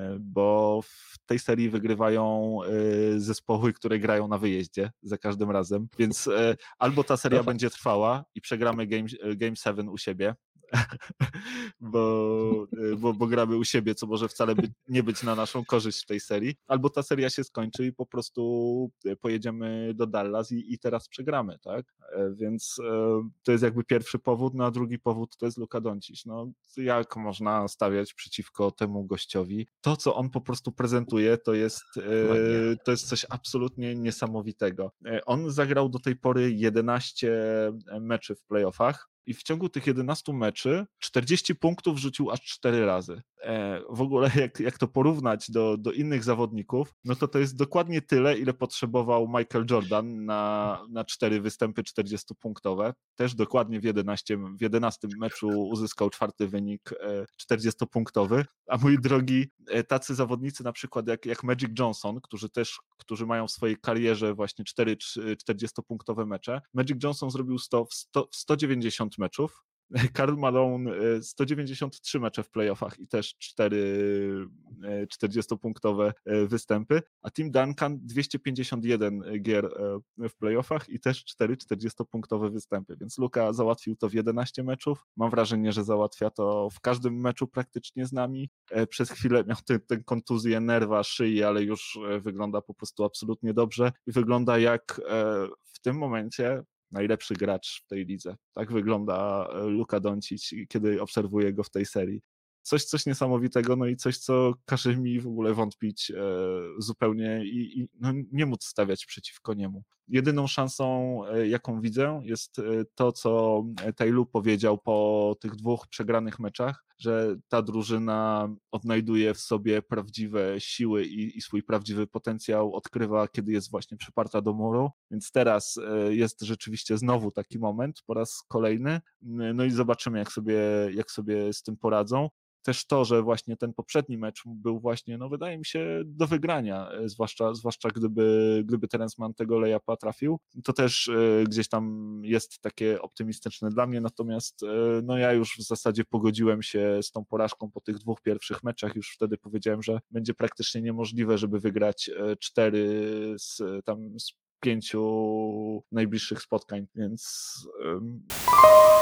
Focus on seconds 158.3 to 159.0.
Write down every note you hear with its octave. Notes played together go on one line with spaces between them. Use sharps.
B5
D6
C6
D#5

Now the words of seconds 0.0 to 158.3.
bo w tej serii wygrywają zespoły, które grają na wyjeździe za każdym razem, więc albo ta seria będzie trwała i przegramy Game, game 7 u siebie, bo, bo, bo gramy u siebie, co może wcale by, nie być na naszą korzyść w tej serii, albo ta seria się skończy i po prostu pojedziemy do Dallas i, i teraz przegramy, tak? E, więc e, to jest jakby pierwszy powód, no a drugi powód to jest Luka Doncic. No, jak można stawiać przeciwko temu gościowi? To, co on po prostu prezentuje, to jest, e, to jest coś absolutnie niesamowitego. On zagrał do tej pory 11 meczy w playoffach, i w ciągu tych 11 meczy 40 punktów rzucił aż 4 razy. E, w ogóle jak, jak to porównać do, do innych zawodników, no to to jest dokładnie tyle, ile potrzebował Michael Jordan na, na 4 występy 40-punktowe. Też dokładnie w 11, w 11 meczu uzyskał czwarty wynik e, 40-punktowy. A mój drogi, e, tacy zawodnicy na przykład jak, jak Magic Johnson, którzy też, którzy mają w swojej karierze właśnie 4 40-punktowe mecze, Magic Johnson zrobił 100 w, 100, w 190 meczów, Karl Malone 193 mecze w playoffach i też 4 40-punktowe e, e, występy, a Tim Duncan 251 gier e, w playoffach i też 4 40-punktowe występy, więc Luka załatwił to w 11 meczów. Mam wrażenie, że załatwia to w każdym meczu praktycznie z nami. Przez chwilę miał tę kontuzję nerwa, szyi, ale już wygląda po prostu absolutnie dobrze i wygląda jak w tym momencie najlepszy gracz w tej lidze. Tak wygląda Luka Doncic, kiedy obserwuję go w tej serii coś, coś niesamowitego, no i coś, co każe mi w ogóle wątpić e, zupełnie i, i no, nie móc stawiać przeciwko niemu. Jedyną szansą, e, jaką widzę, jest e, to, co Taylor powiedział po tych dwóch przegranych meczach, że ta drużyna odnajduje w sobie prawdziwe siły i, i swój prawdziwy potencjał, odkrywa, kiedy jest właśnie przyparta do muru, więc teraz e, jest rzeczywiście znowu taki moment, po raz kolejny, no i zobaczymy, jak sobie, jak sobie z tym poradzą. Też to, że właśnie ten poprzedni mecz był właśnie, no wydaje mi się, do wygrania, e, zwłaszcza, zwłaszcza gdyby, gdyby Terence Mann tego layupa trafił, to też e, gdzieś tam jest takie optymistyczne dla mnie, natomiast no ja już w zasadzie pogodziłem się z tą porażką po tych dwóch pierwszych meczach, już wtedy powiedziałem, że będzie praktycznie niemożliwe, żeby wygrać cztery z tam z pięciu najbliższych spotkań, więc